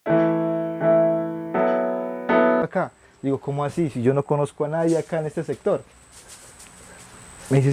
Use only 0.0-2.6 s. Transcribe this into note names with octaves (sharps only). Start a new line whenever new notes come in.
E3 A3 E4
E3 A3 E4
F#3 B3 E4 A4
F#3 B3 E4 A4